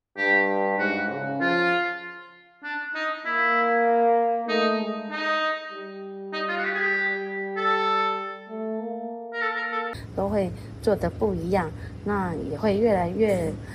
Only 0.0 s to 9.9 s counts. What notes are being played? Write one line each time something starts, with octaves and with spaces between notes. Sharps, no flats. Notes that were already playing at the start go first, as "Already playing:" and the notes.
G2 G4
G#2 F#4
C#3
F3 F4
D4
D#4
A#3 E4
A3 D#4
G#3
D#4
G3
D#4
F4
F#4
G4
G#4
G4
A4
A3
A#3
A#4
A4
A#4
A4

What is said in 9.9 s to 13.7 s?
都会做的不一样，那也会越来越